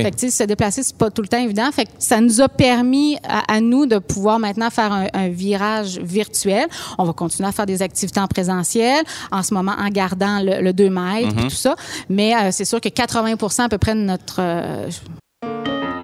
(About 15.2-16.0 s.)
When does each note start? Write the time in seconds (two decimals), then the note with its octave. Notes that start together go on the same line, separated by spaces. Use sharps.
15.42 D3 A#3
15.66 C#4 C#5 D#5
15.82 F2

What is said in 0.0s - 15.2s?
Fait que, se déplacer, c'est pas tout le temps évident. Fait que ça nous a permis à, à nous de pouvoir maintenant faire un, un virage virtuel. On va continuer à faire des activités en présentiel, en ce moment en gardant le, le 2 mètres Mm-hmm. et tout ça. Mais euh, c'est sûr que 80% à peu près de notre euh,